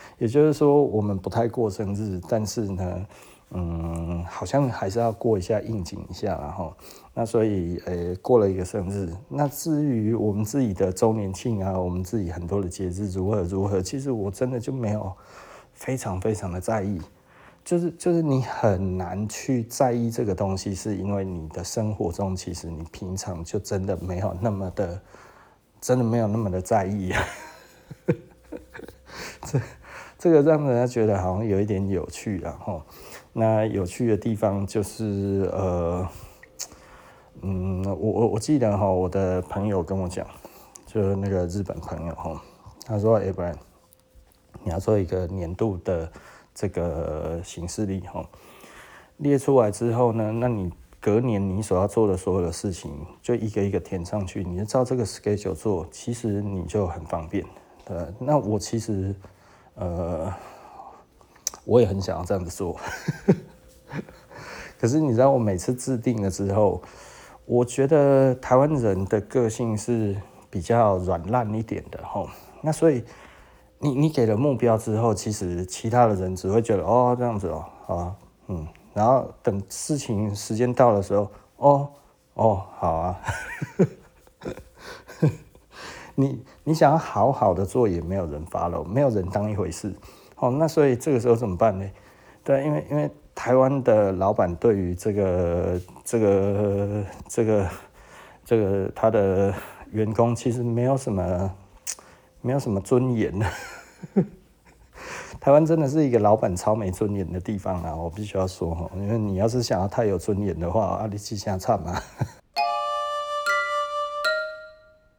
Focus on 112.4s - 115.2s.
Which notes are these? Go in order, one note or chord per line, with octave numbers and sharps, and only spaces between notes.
D5 F5 G#5
F6 B6
D#5 F6